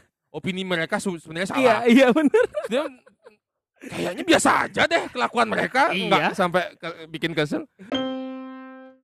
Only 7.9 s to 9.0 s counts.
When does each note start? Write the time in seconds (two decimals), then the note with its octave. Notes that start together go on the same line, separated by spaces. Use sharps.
7.92 C4 G7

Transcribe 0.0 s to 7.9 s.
opini mereka sebenarnya Iya, salah. iya benar. Kayaknya biasa aja deh kelakuan mereka Iya. enggak sampai ke- bikin kesel.